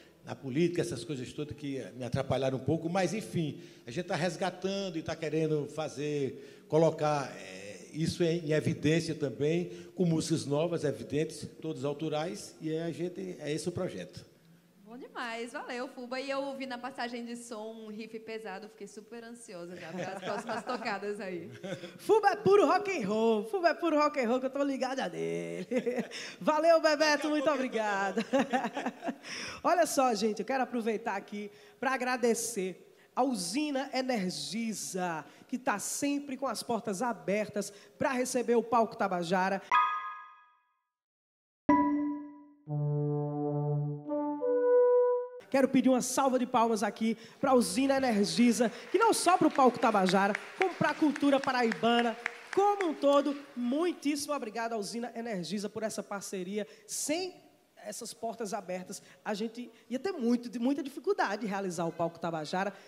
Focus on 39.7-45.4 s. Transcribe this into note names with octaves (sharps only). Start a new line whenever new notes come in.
B5 C6 D#6 G#6
D4 B5
D3
D4
B4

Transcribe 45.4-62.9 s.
Quero pedir uma salva de palmas aqui para a usina Energisa, que não só para o palco Tabajara, como para a cultura paraibana, como um todo, muitíssimo obrigado à Usina Energisa por essa parceria. Sem essas portas abertas, a gente ia ter muito, muita dificuldade de realizar o Palco Tabajara,